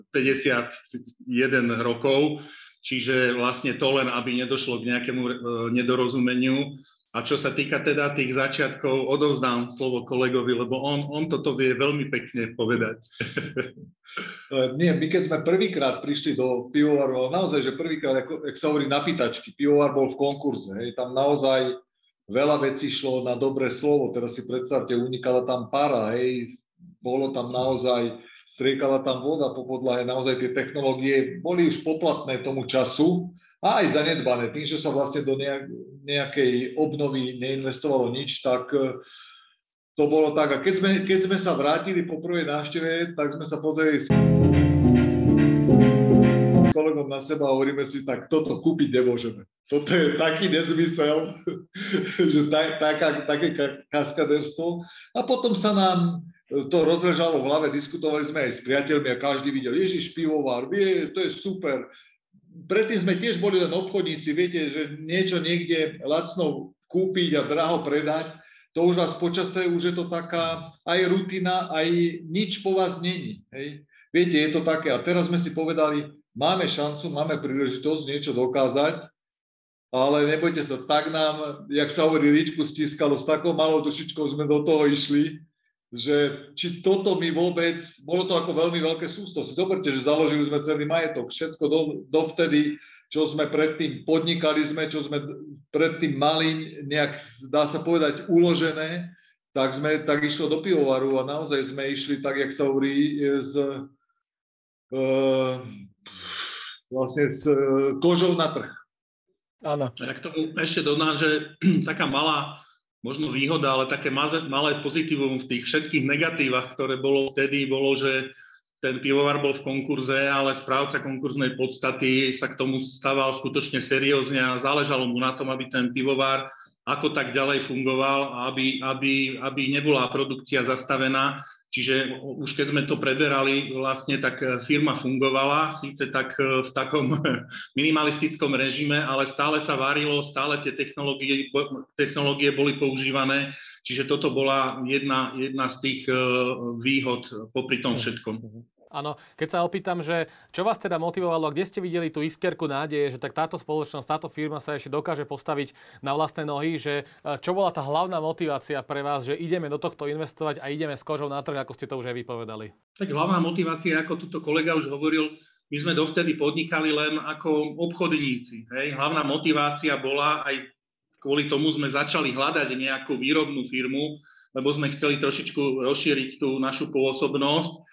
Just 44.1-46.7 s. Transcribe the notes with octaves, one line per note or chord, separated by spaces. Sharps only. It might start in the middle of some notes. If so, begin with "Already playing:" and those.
Already playing: E2 C3 E3 G#3
F2 D3 F3
B2 B3 D4 F4
D3 A3 E4
C3 G#3 B3
C3 G#3 B3 F4
A2 F3 B3